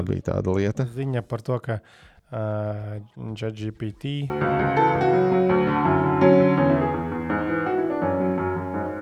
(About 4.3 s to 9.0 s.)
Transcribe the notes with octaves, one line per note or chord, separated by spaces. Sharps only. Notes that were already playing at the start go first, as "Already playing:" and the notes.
Already playing: D2 F#4
C#2
C#2
E3 A4
C#2
F#4
F#3
F#3
D2
D3
F#2 E4
D3
F#3 C#4
D3
E2 C#4
E4
E3
G#4
E2
E2
G#2
E3
E3 F#4
E4
E3
D4
F#2 C#4
F#3
F#2
F#2
G#2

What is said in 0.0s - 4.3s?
bija tāda lieta. Ziņa par to, ka uh, JGPT,